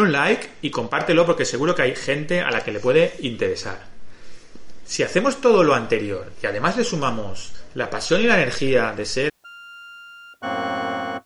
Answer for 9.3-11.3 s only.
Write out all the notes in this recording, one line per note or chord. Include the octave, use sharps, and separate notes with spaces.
F6
F#2 A2 A#3 C4 C#6 F#6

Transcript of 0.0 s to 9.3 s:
un like y compártelo porque seguro que hay gente a la que le puede interesar. Si hacemos todo lo anterior y además le sumamos la pasión y la energía de ser